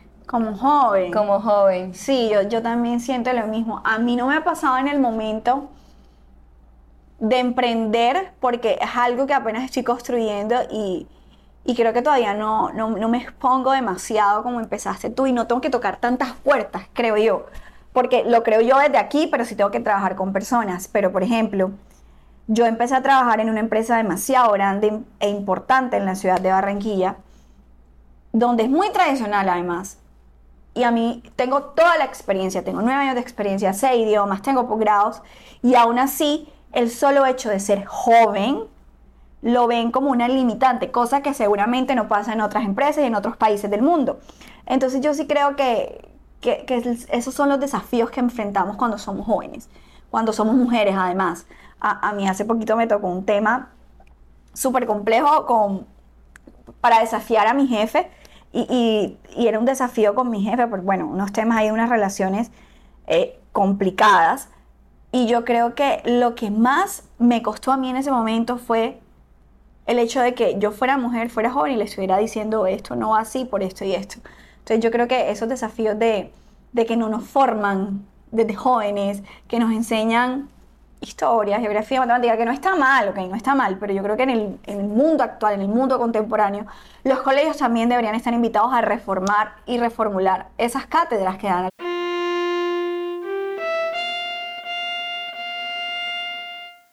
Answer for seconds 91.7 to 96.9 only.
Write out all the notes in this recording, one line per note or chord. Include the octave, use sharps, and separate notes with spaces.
F4
G4
E5
F5
F5
F5